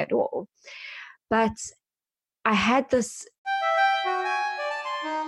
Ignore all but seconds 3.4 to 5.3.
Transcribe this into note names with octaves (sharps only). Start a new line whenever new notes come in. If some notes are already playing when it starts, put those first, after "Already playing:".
G5
E5
G5
F#4
G#5
D5
A5
C6
D#4